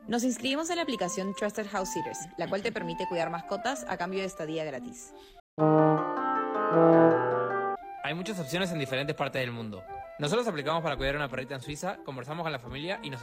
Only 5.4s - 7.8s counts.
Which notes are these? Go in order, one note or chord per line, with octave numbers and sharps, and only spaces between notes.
D#3 G#3
D4
F3
C4
A4
G#3
E3 G3
B2
B2
A#3
G4